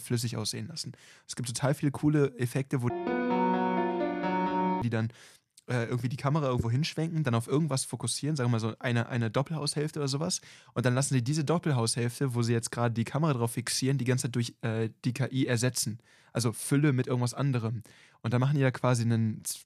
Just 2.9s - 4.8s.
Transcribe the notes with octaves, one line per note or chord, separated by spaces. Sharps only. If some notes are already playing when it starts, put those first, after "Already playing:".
Already playing: F#3 F4
B3
F#3
F#3
F4
D4
F#3
F#3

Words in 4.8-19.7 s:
die dann äh, irgendwie die Kamera irgendwo hinschwenken, dann auf irgendwas fokussieren, sagen wir mal so eine, eine Doppelhaushälfte oder sowas. Und dann lassen sie diese Doppelhaushälfte, wo sie jetzt gerade die Kamera drauf fixieren, die ganze Zeit durch äh, die KI ersetzen. Also Fülle mit irgendwas anderem. Und dann machen die da quasi einen,